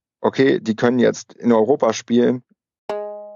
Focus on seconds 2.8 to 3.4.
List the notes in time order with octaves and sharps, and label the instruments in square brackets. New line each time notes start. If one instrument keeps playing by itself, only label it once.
[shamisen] G#3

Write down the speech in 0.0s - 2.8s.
okay, die können jetzt in Europa spielen